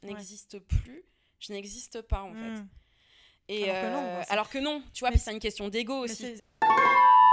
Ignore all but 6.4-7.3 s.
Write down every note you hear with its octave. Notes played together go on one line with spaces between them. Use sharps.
A5
C#6
C5
B5